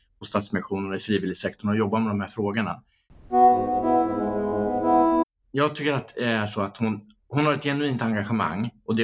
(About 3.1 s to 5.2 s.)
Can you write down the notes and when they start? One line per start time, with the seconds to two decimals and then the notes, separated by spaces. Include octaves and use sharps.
3.32 B3 F#4
3.50 G#2
3.65 B3
3.82 B3 E4
3.99 G#2
4.16 G#3
4.32 G#3
4.49 G#2
4.65 B3
4.82 B3 E4